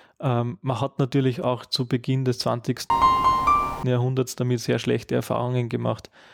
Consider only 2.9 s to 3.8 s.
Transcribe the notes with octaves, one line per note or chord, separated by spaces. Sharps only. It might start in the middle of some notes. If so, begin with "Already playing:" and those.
Already playing: A#5 C6
C6
C6
D6